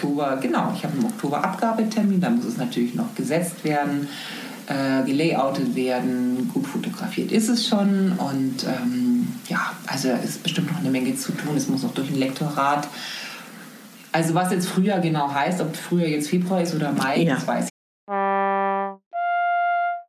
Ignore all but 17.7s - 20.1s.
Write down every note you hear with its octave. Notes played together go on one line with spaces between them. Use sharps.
G3
F5